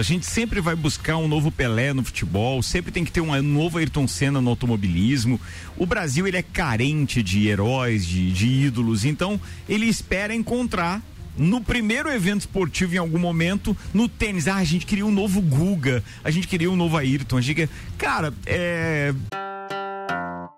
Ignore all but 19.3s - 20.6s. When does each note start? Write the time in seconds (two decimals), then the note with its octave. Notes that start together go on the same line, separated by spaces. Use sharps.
19.32 G3
19.70 G3
20.09 F2